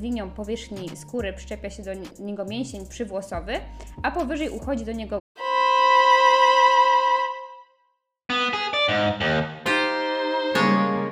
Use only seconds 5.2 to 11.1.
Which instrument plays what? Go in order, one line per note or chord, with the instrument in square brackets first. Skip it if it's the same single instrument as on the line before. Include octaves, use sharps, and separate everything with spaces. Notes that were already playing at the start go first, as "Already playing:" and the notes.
[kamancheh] C5 B5
[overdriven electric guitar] B3
G#4
D5
G#2
D#2
[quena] D#4 [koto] F4 G4 [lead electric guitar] C5
[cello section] C#3 G3 A#3 [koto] G#3 C#5 A5